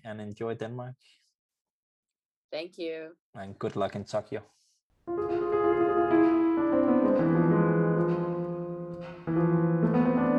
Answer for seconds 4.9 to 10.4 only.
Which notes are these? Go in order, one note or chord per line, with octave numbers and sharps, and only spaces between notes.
F4
G#4
F4
G#4
G#4
F4
G#4
F4
G#4
F4
E4
D4
C4
B3
G#3
E3
F3
G#3
F3
E3
F3
A3
B3
C4
D4